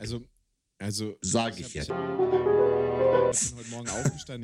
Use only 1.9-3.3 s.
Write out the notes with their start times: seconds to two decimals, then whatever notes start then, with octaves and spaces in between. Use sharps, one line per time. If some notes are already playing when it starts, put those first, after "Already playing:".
Already playing: F#2 C#3 F3 A3 C#4 G4
2.18 E2 B2 G3 F#4
2.32 F#4
2.46 G#4
2.59 B4
2.99 C5
3.13 B4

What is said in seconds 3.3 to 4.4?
Ich habe heute Morgen aufgestanden.